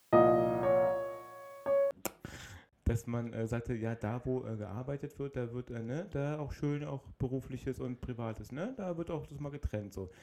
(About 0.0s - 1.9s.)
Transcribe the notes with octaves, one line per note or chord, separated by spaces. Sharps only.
C2 A#2 F3 D#5
C#5
C#5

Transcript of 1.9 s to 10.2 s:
dass man äh, sagte, ja, da wo äh, gearbeitet wird, da wird, äh, ne, da auch schön auch berufliches und privates, ne, da wird auch das mal getrennt, so.